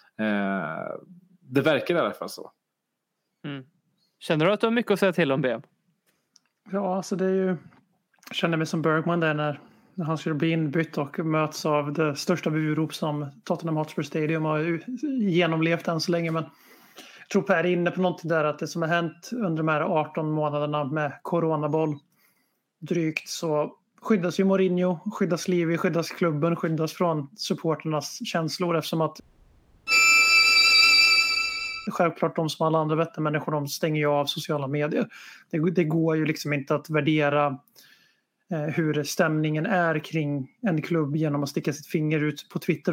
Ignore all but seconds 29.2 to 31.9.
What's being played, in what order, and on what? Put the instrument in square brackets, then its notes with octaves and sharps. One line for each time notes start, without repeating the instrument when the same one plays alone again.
[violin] E6 D7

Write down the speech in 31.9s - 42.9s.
självklart de som alla andra vettemänniskor de stänger ju av sociala medier. Det, det går ju liksom inte att värdera eh, hur stämningen är kring en klubb genom att sticka sitt finger ut på Twitter